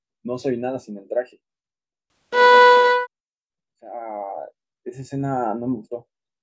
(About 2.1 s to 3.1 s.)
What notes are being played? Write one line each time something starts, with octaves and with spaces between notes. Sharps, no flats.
B4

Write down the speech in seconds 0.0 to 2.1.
no soy nada sin el traje.